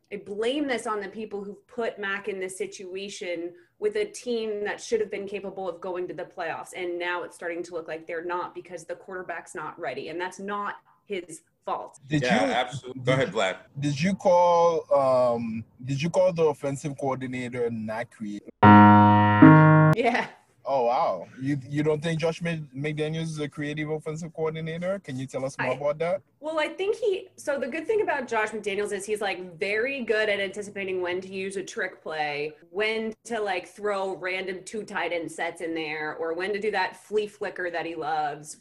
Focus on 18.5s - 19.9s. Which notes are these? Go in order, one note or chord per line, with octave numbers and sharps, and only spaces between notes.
G#2
D#3